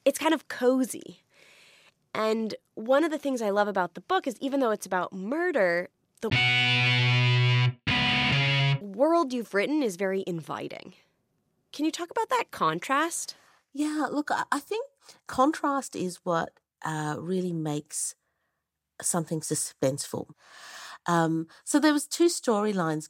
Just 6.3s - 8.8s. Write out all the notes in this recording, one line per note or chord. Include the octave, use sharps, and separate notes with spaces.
B2 F#5
C#2 B3
C#3